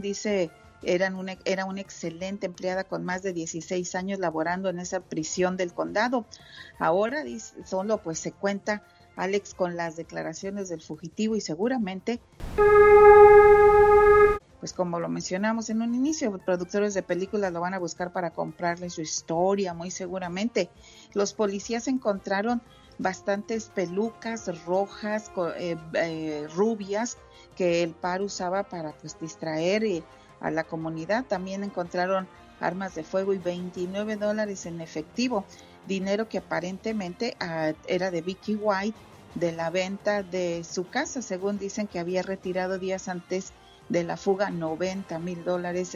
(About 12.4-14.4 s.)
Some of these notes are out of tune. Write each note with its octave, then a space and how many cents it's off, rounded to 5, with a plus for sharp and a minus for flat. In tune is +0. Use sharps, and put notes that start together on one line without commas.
G#4 +0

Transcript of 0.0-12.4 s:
dice, eran una, era una excelente empleada con más de 16 años laborando en esa prisión del condado. Ahora solo pues se cuenta Alex con las declaraciones del fugitivo y seguramente